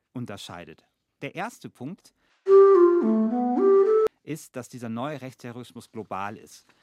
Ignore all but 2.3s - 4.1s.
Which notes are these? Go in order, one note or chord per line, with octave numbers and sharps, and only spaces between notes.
G4
F4
A3
B3
G4
A4